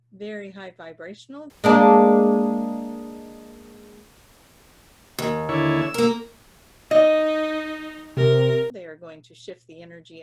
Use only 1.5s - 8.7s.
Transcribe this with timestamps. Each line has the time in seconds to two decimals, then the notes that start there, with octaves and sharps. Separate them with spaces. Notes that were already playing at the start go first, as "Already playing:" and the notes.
1.64 G#3 A#3 D4
5.19 D#2
5.49 D3 E4 C#5
5.82 E6
5.94 A#3 A#4
6.91 D#4 D#5
8.17 C3 A#4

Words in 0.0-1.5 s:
very high vibrational.